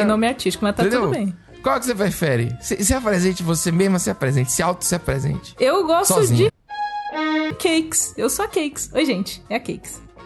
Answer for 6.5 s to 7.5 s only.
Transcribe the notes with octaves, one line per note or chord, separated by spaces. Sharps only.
G#5
D#4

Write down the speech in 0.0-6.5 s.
Tem nome artístico, mas tá Entendeu? tudo bem. Qual que você prefere? Se, se apresente você mesma, se apresente. Se auto se apresente. Eu gosto Sozinha.